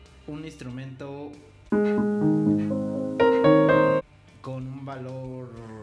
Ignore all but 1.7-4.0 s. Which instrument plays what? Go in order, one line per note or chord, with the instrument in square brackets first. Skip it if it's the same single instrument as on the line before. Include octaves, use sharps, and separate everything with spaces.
[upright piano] G#3
G#3
D#3
G#2
C4
C4
[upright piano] C4 [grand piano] A#4
[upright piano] D#3 [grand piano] C#5
[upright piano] D#4 [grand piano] C5